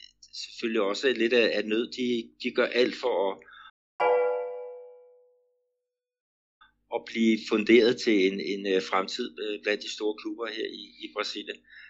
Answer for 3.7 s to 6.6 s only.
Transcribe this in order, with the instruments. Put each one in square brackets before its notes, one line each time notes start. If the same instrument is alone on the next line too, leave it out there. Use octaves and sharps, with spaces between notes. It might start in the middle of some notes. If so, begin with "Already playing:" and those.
[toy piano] B4 D5 F5 G#5 A5 B5